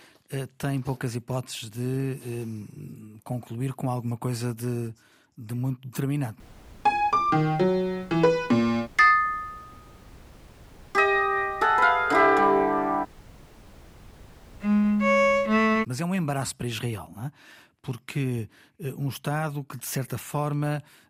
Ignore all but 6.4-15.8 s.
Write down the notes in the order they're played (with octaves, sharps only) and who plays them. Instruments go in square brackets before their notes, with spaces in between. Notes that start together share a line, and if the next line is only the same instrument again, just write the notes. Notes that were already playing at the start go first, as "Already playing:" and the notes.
[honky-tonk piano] G#5
D6
D#3
F#3
E3
B4
A#2
[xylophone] D#6 A6 C7
[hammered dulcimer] G4 D#5
G#4 A4 F#5
B4 F5
D3 E4 G4
G3
[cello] G#3
C#5
A3